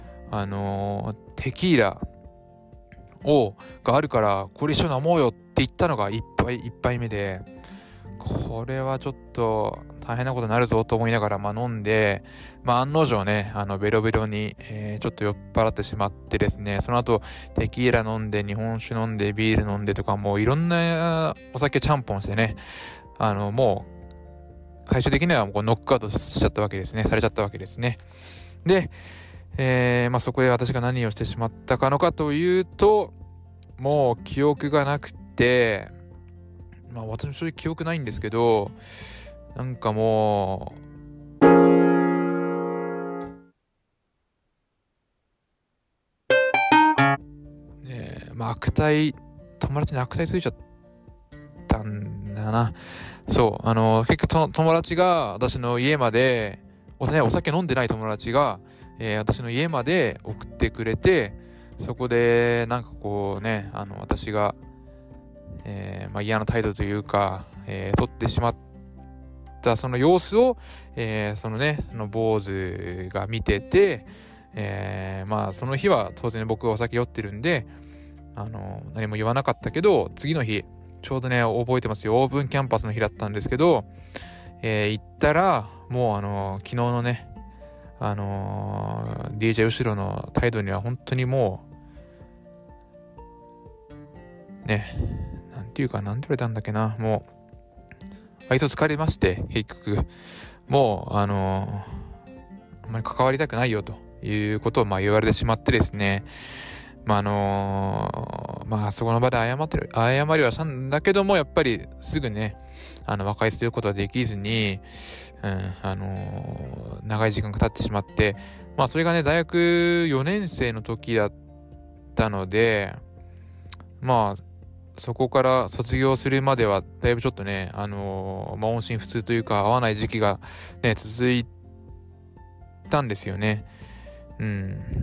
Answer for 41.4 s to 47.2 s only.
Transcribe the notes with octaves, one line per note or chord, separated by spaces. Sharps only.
F3 C#4 G#4 A#4
C5
G5
D#4
C#3